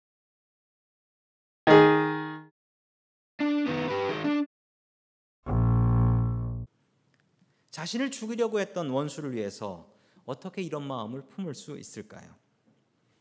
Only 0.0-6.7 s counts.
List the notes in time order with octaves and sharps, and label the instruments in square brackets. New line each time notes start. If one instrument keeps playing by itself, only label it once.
[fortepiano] D#3 G#4
[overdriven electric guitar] D4
D#3 B3
G4 B4
D#3 G#3
D4
[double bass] A#1